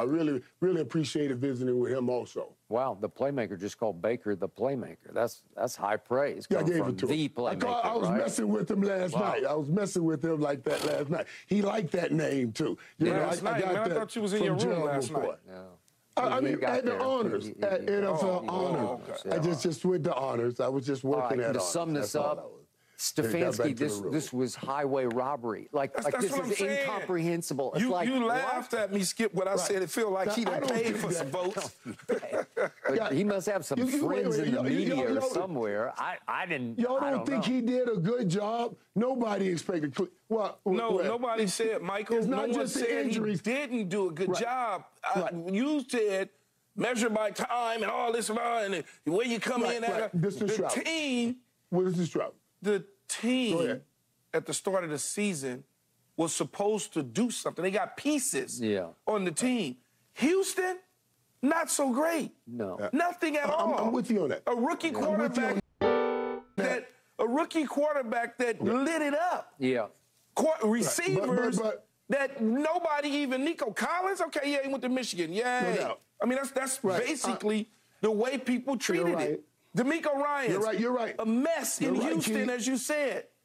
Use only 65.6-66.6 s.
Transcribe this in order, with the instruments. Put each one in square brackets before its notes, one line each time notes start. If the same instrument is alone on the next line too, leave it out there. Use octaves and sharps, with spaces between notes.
[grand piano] B3 A4 D5 [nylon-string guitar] G4 A#4